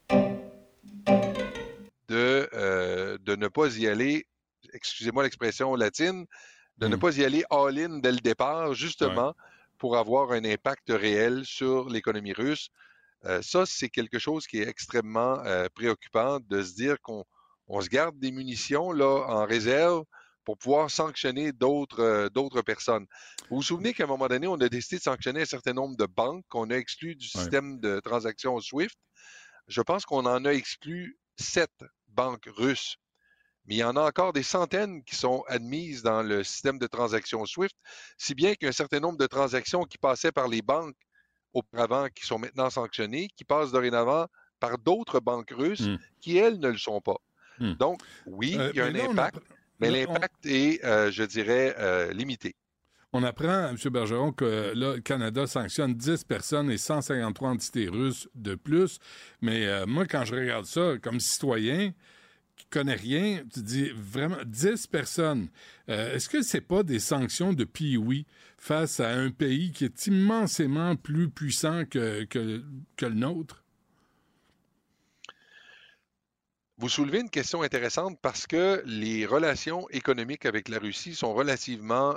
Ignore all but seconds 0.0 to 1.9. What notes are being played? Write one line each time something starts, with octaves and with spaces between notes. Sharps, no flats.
B2 G3 C4 D5
A#2 G3 C4 D5
C#5
C5
B4
A#4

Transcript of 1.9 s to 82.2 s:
de, euh, de ne pas y aller, excusez-moi l'expression latine, de ne hmm. pas y aller all-in dès le départ, justement, pour avoir un impact réel sur l'économie russe. Euh, ça, c'est quelque chose qui est extrêmement euh, préoccupant de se dire qu'on on se garde des munitions là en réserve pour pouvoir sanctionner d'autres d'autres personnes. Vous vous souvenez qu'à un moment donné, on a décidé de sanctionner un certain nombre de banques qu'on a exclues du système de transactions SWIFT. Je pense qu'on en a exclu sept banques russes. Mais il y en a encore des centaines qui sont admises dans le système de transactions SWIFT, si bien qu'un certain nombre de transactions qui passaient par les banques auparavant, qui sont maintenant sanctionnées, qui passent dorénavant par d'autres banques russes hmm. qui, elles, ne le sont pas. Hmm. Donc, oui, euh, il y a un impact, mais l'impact est, euh, je dirais, euh, limité. On apprend, M. Bergeron, que là, le Canada sanctionne 10 personnes et 153 entités russes de plus. Mais euh, moi, quand je regarde ça comme citoyen, qui connaît rien, tu dis vraiment 10 personnes. Euh, est-ce que c'est pas des sanctions de pioui face à un pays qui est immensément plus puissant que, que, le nôtre? Vous soulevez une question intéressante parce que les relations économiques avec la Russie sont relativement